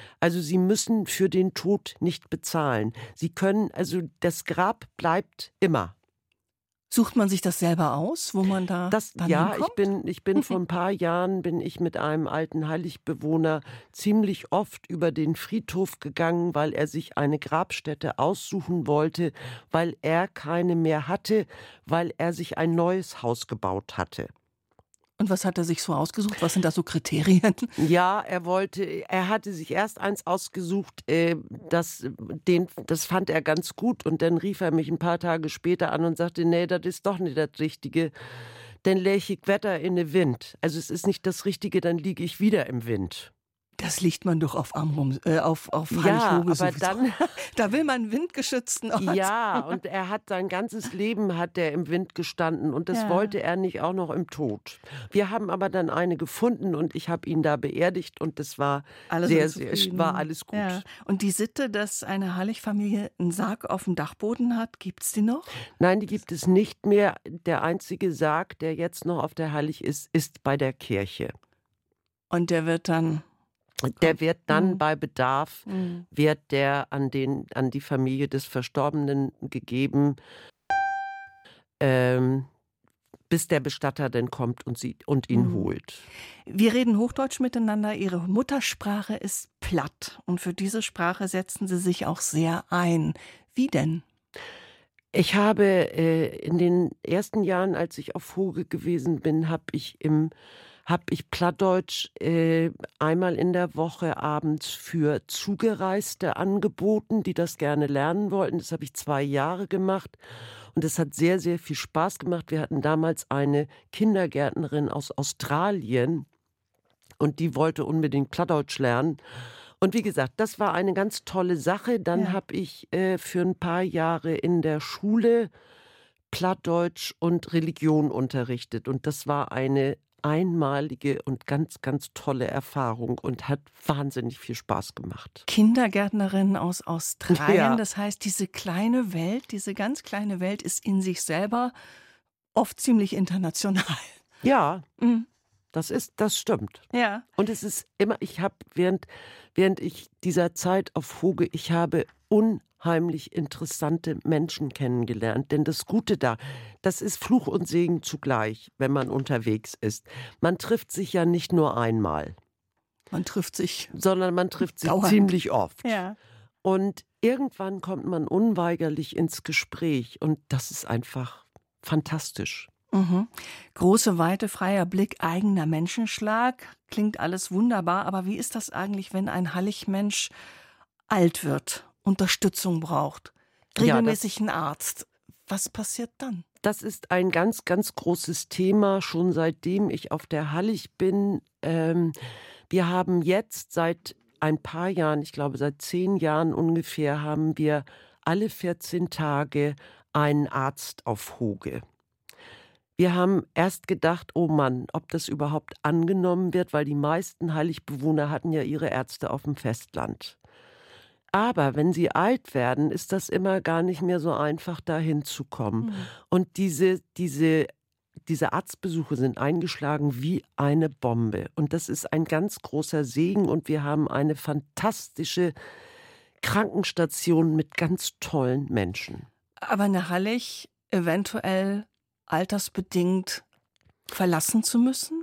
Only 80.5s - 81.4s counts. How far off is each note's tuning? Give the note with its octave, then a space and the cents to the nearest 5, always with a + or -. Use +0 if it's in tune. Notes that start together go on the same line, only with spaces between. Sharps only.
G5 -5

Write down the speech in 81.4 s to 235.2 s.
ähm, bis der Bestatter dann kommt und, sie, und ihn Mhm. holt. Wir reden Hochdeutsch miteinander. Ihre Muttersprache ist platt. Und für diese Sprache setzen Sie sich auch sehr ein. Wie denn? Ich habe äh, in den ersten Jahren, als ich auf Hoge gewesen bin, habe ich im habe ich Plattdeutsch äh, einmal in der Woche abends für Zugereiste angeboten, die das gerne lernen wollten. Das habe ich zwei Jahre gemacht und es hat sehr, sehr viel Spaß gemacht. Wir hatten damals eine Kindergärtnerin aus Australien und die wollte unbedingt Plattdeutsch lernen. Und wie gesagt, das war eine ganz tolle Sache. Dann Ja. habe ich äh, für ein paar Jahre in der Schule Plattdeutsch und Religion unterrichtet. Und das war eine einmalige und ganz, ganz tolle Erfahrung und hat wahnsinnig viel Spaß gemacht. Kindergärtnerin aus Australien. Ja. Das heißt, diese kleine Welt, diese ganz kleine Welt ist in sich selber oft ziemlich international. Ja, Mhm. das ist, das stimmt. Ja. Und es ist immer, ich habe während, während ich dieser Zeit auf Hoge, ich habe unheimlich interessante Menschen kennengelernt. Denn das Gute da, das ist Fluch und Segen zugleich, wenn man unterwegs ist. Man trifft sich ja nicht nur einmal, Man trifft sich. sondern man trifft sich Dauernd. ziemlich oft. Ja. Und irgendwann kommt man unweigerlich ins Gespräch und das ist einfach fantastisch. Mhm. Große, weite, freier Blick, eigener Menschenschlag. Klingt alles wunderbar, aber wie ist das eigentlich, wenn ein Halligmensch alt wird, Unterstützung braucht, Ja, regelmäßig einen Arzt? Was passiert dann? Das ist ein ganz, ganz großes Thema, schon seitdem ich auf der Hallig bin. Ähm, wir haben jetzt seit ein paar Jahren, ich glaube seit zehn Jahren ungefähr, haben wir alle 14 Tage einen Arzt auf Hoge. Wir haben erst gedacht, oh Mann, ob das überhaupt angenommen wird, weil die meisten Heiligbewohner hatten ja ihre Ärzte auf dem Festland. Aber wenn sie alt werden, ist das immer gar nicht mehr so einfach, da hinzukommen. Und diese, diese, diese Arztbesuche sind eingeschlagen wie eine Bombe. Und das ist ein ganz großer Segen. Und wir haben eine fantastische Krankenstation mit ganz tollen Menschen. Aber eine Hallig eventuell altersbedingt verlassen zu müssen?